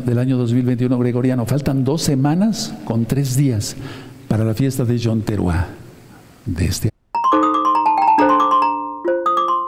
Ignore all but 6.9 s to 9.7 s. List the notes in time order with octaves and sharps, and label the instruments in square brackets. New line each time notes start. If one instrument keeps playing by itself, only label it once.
[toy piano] A#5
C6
D#4 A4 C5 D6
D#6
D6
C6
A#5
A5
G5 A#5
A5
D4 A4 C5 A#5
C6
D6
C6
A#5
F4 C5
D#6
D6
C6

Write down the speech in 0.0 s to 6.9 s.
del año 2021 gregoriano. Faltan dos semanas con tres días para la fiesta de Yom Teruah de este